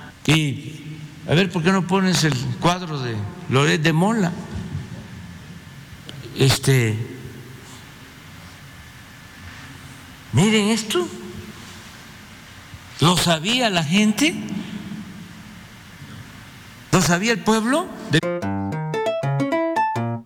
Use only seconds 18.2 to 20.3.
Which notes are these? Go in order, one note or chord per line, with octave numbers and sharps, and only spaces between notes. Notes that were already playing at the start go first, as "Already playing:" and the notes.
F3
G2
D#3
A4
E5
C#3
C#4
E4
A5
A#2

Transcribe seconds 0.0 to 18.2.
Y a ver, ¿por qué no pones el cuadro de Loret de Mola? Este, miren esto, ¿lo sabía la gente? ¿Lo sabía el pueblo de